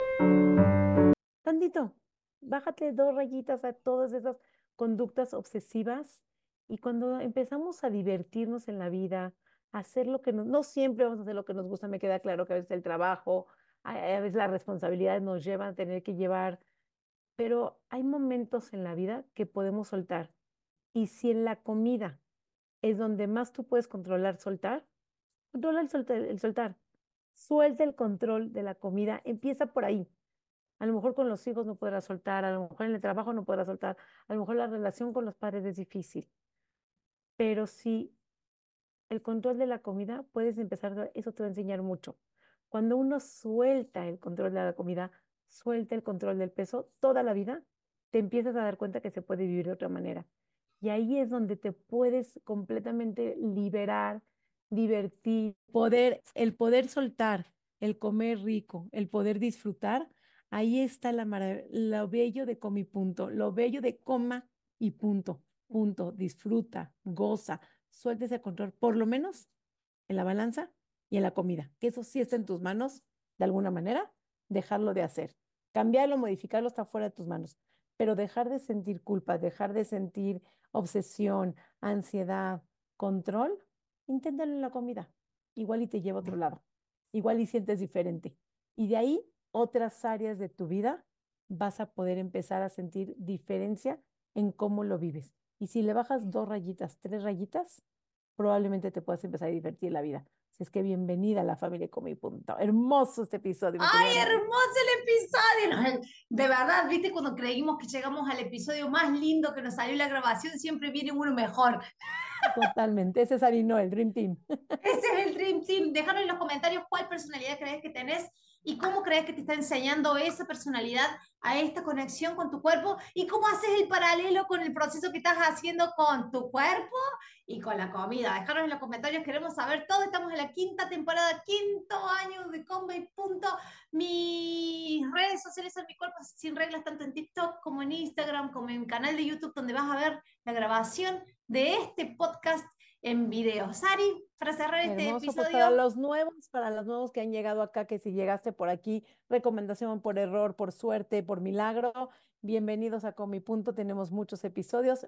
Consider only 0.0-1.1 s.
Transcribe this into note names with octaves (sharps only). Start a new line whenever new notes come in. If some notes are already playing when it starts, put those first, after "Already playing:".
Already playing: C5
D3 F#3
G2
D3 F#3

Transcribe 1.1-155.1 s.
tantito, bájate dos rayitas a todas esas conductas obsesivas y cuando empezamos a divertirnos en la vida, hacer lo que nos, no siempre vamos a hacer lo que nos gusta, me queda claro que a veces el trabajo, a, a veces las responsabilidades nos llevan a tener que llevar pero hay momentos en la vida que podemos soltar. Y si en la comida es donde más tú puedes controlar soltar, controla el soltar, el soltar. Suelta el control de la comida, empieza por ahí. A lo mejor con los hijos no podrás soltar, a lo mejor en el trabajo no podrás soltar, a lo mejor la relación con los padres es difícil, pero si el control de la comida, puedes empezar, eso te va a enseñar mucho. Cuando uno suelta el control de la comida, suelta el control del peso, toda la vida, te empiezas a dar cuenta que se puede vivir de otra manera. Y ahí es donde te puedes completamente liberar, divertir, poder, el poder soltar, el comer rico, el poder disfrutar. Ahí está la lo bello de comi punto, lo bello de coma y punto, punto, disfruta, goza sueltes el control, por lo menos en la balanza y en la comida, que eso sí está en tus manos, de alguna manera, dejarlo de hacer. Cambiarlo, modificarlo está fuera de tus manos, pero dejar de sentir culpa, dejar de sentir obsesión, ansiedad, control, inténtalo en la comida. Igual y te lleva a otro lado, igual y sientes diferente. Y de ahí, otras áreas de tu vida vas a poder empezar a sentir diferencia en cómo lo vives. Y si le bajas dos rayitas, tres rayitas, probablemente te puedas empezar a divertir la vida. Así es que bienvenida a la familia Come Punto. Hermoso este episodio. ¡Ay, hermoso el episodio! De verdad, viste, cuando creímos que llegamos al episodio más lindo que nos salió la grabación, siempre viene uno mejor. Totalmente. Ese es Ari no, el Dream Team. Ese es el Dream Team. Déjanos en los comentarios cuál personalidad crees que tenés y cómo crees que te está enseñando esa personalidad a esta conexión con tu cuerpo y cómo haces el paralelo con el proceso que estás haciendo con tu cuerpo y con la comida. Déjanos en los comentarios, queremos saber todo. Estamos en la quinta temporada, quinto año de Come Punto. Mis redes sociales son mi cuerpo sin reglas, tanto en TikTok como en Instagram, como en mi canal de YouTube, donde vas a ver la grabación de este podcast en video. Sari, para cerrar este Hermoso, pues episodio. para los nuevos, para los nuevos que han llegado acá, que si llegaste por aquí, recomendación por error, por suerte, por milagro, bienvenidos a Comi Punto, tenemos muchos episodios.